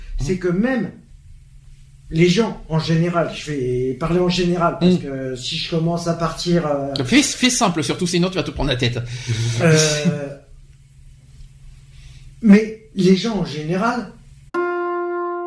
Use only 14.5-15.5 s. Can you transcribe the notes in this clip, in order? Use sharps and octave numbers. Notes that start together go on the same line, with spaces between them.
F4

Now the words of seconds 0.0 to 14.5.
C'est que même les gens, en général, je vais parler en général, parce Mm. que si je commence à partir, euh, Fais, fais simple surtout, sinon tu vas te prendre la tête. euh, mais les gens, en général,